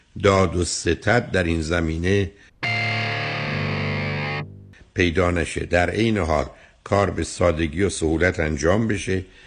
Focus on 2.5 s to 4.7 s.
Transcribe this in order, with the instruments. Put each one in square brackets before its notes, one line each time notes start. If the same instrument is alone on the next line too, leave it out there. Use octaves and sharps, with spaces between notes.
[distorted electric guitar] D2 F5 [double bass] A2
[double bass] G1